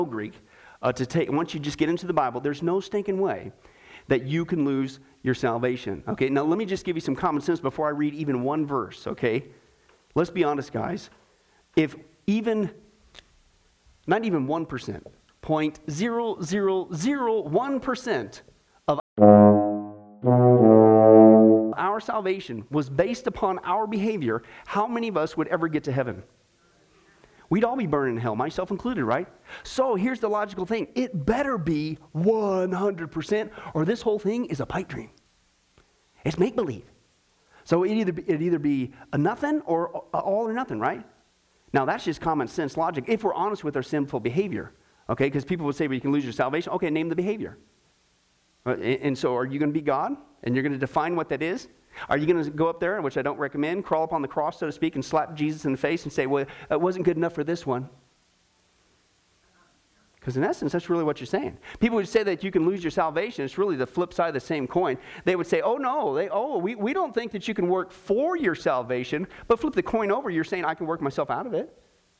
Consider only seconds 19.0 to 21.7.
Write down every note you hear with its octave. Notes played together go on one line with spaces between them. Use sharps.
G#2
B2
A2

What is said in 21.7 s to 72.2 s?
our salvation was based upon our behavior, how many of us would ever get to heaven? We'd all be burning in hell, myself included, right? So here's the logical thing it better be 100%, or this whole thing is a pipe dream. It's make believe. So it either, it either be a nothing or all or nothing, right? Now, that's just common sense logic if we're honest with our sinful behavior, okay? Because people would say, well, you can lose your salvation. Okay, name the behavior. Uh, and so, are you going to be God? And you're going to define what that is? Are you going to go up there, which I don't recommend, crawl up on the cross, so to speak, and slap Jesus in the face and say, well, it wasn't good enough for this one? Because in essence, that's really what you're saying. People would say that you can lose your salvation. It's really the flip side of the same coin. They would say, oh, no, they, oh, we, we don't think that you can work for your salvation, but flip the coin over, you're saying I can work myself out of it.